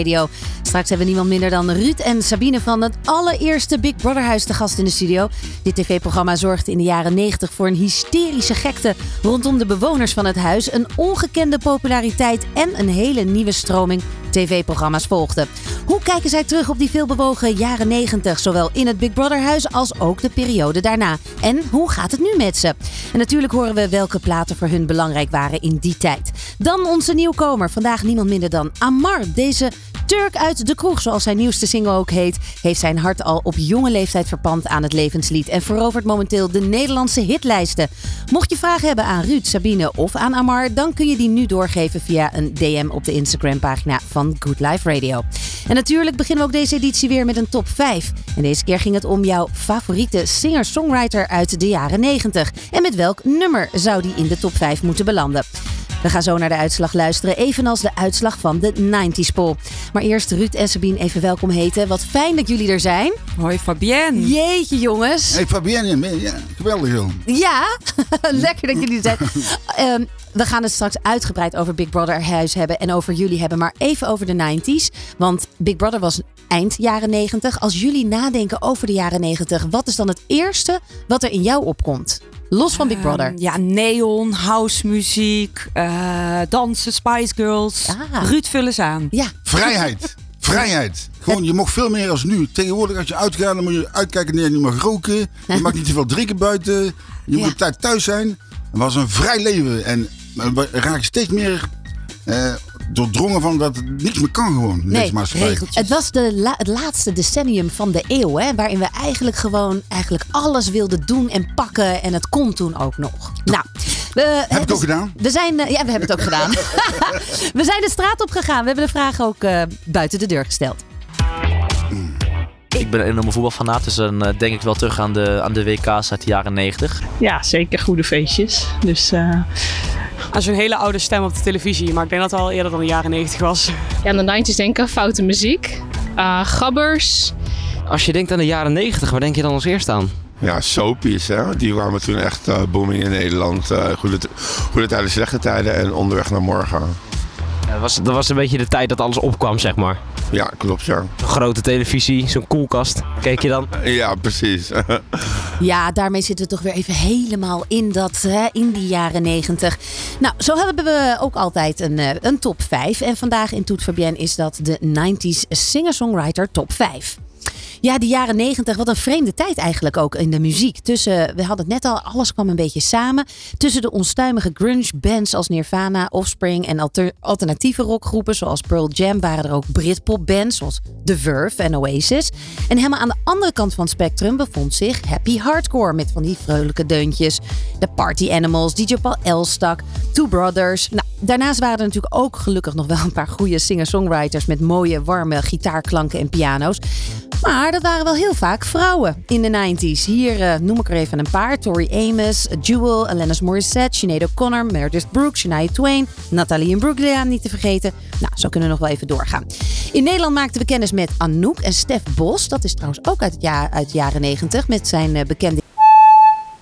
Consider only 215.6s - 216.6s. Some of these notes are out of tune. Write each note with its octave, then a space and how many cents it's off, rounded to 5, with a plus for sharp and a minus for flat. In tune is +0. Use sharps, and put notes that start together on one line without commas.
A5 -25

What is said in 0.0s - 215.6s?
Radio. Straks hebben we niemand minder dan Ruud en Sabine van het allereerste Big Brother huis te gast in de studio. Dit tv-programma zorgde in de jaren 90 voor een hysterische gekte rondom de bewoners van het huis. Een ongekende populariteit en een hele nieuwe stroming tv-programma's volgden. Hoe kijken zij terug op die veelbewogen jaren 90, zowel in het Big Brother huis als ook de periode daarna? En hoe gaat het nu met ze? En natuurlijk horen we welke platen voor hun belangrijk waren in die tijd. Dan onze nieuwkomer, vandaag niemand minder dan Amar. Deze Turk uit de kroeg, zoals zijn nieuwste single ook heet, heeft zijn hart al op jonge leeftijd verpand aan het levenslied en verovert momenteel de Nederlandse hitlijsten. Mocht je vragen hebben aan Ruud, Sabine of aan Amar, dan kun je die nu doorgeven via een DM op de Instagram-pagina van Good Life Radio. En natuurlijk beginnen we ook deze editie weer met een top 5. En deze keer ging het om jouw favoriete singer-songwriter uit de jaren 90. En met welk nummer zou die in de top 5 moeten belanden? We gaan zo naar de uitslag luisteren, evenals de uitslag van de 90s poll. Maar eerst Ruud en Sabine even welkom heten. Wat fijn dat jullie er zijn. Hoi Fabienne. Jeetje jongens. Hey Fabienne, ja, geweldig joh. Ja, lekker dat jullie er zijn. Ehm, we gaan het straks uitgebreid over Big Brother huis hebben en over jullie hebben. Maar even over de 90s. Want Big Brother was eind jaren 90. Als jullie nadenken over de jaren 90, wat is dan het eerste wat er in jou opkomt? Los van Big Brother. Ehm, ja, neon, house muziek, eh, dansen, Spice Girls. Ah. Ruud, vul eens aan. Ja, Vrijheid. Vrijheid. Gewoon, je mocht veel meer als nu. Tegenwoordig als je uitgaat, dan moet je uitkijken. Nee, je mag roken. Je mag niet te veel drinken buiten. Je Ja. moet op tijd thuis zijn. Het was een vrij leven. En we raken steeds meer eh, doordrongen van dat het niks meer kan gewoon. nee, maatschappij. het was de la- het laatste decennium van de eeuw, hè, waarin we eigenlijk gewoon eigenlijk alles wilden doen en pakken. En het kon toen ook nog. Nou, we, Heb ik ook gedaan. We zijn, eh, ja, we hebben het ook gedaan. we zijn de straat op gegaan. We hebben de vragen ook eh, buiten de deur gesteld. Ik ben een enorme voetbalfanaat, dus dan eh, denk ik wel terug aan de, aan de WK's uit de jaren 90. Ja, zeker goede feestjes. Dus eh, Als een hele oude stem op de televisie, maar ik denk dat het al eerder dan de jaren 90 was. Ja, in de 90s denken, foute muziek. Uh, gabbers. Als je denkt aan de jaren 90, waar denk je dan als eerste aan? Ja, soapies, hè? die kwamen toen echt eh, booming in Nederland. Eh, goede, goede tijden, slechte tijden en onderweg naar morgen. Ja, dat, was, dat was een beetje de tijd dat alles opkwam, zeg maar. Ja, klopt, ja. Zo'n grote televisie, zo'n koelkast. Keek je dan? Ja, precies. Ja, daarmee zitten we toch weer even helemaal in, dat, hè, in die jaren negentig. Nou, zo hebben we ook altijd een, eh, een top 5. En vandaag in Toet Fabienne is dat de 90s singer-songwriter top 5. Ja, die jaren negentig, wat een vreemde tijd eigenlijk ook in de muziek. Tussen, we hadden het net al, alles kwam een beetje samen. Tussen de onstuimige grunge bands als Nirvana, Offspring en alter- alternatieve rockgroepen zoals Pearl Jam waren er ook Britpop bands zoals The Verve en Oasis. En helemaal aan de andere kant van het spectrum bevond zich happy hardcore met van die vrolijke deuntjes. De Party Animals, DJ Paul Elstak, Two Brothers. Nou, daarnaast waren er natuurlijk ook gelukkig nog wel een paar goede singer-songwriters met mooie warme gitaarklanken en piano's. Maar dat waren wel heel vaak vrouwen in de 90s. Hier eh, noem ik er even een paar. Tori Amos, Jewel, Alanis Morissette, Sinead O'Connor, Meredith Brooks, Shania Twain, Nathalie Imbruglia niet te vergeten. Nou, zo kunnen we nog wel even doorgaan. In Nederland maakten we kennis met Anouk en Stef Bos. Dat is trouwens ook uit, het jaar, uit de jaren 90 met zijn eh, bekende